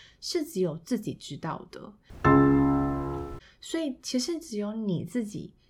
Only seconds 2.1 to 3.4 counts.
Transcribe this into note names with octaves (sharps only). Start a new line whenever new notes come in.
C#2 G#4 C6 E6 A6